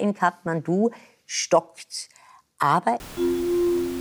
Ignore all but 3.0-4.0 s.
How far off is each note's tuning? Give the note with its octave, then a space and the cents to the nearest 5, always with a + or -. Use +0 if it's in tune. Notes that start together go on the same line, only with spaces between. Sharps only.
C4 +0 F4 +0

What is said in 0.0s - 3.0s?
ja. in Kathmandu stockt. Aber